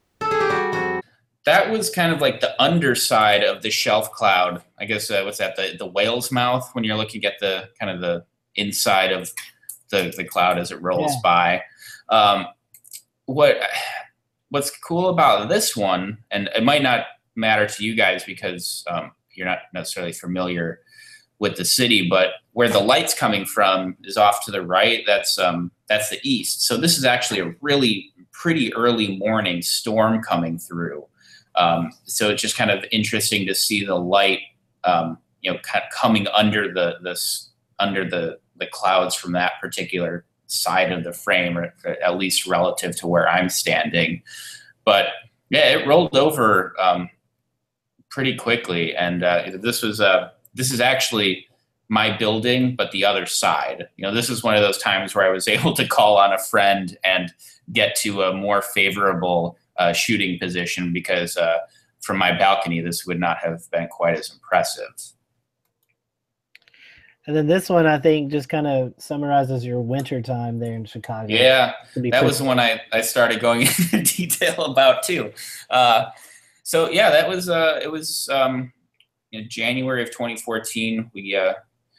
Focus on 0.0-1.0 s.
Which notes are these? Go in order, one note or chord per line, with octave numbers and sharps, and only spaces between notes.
A4
G#4
G4
G3 F#4
F2 F#4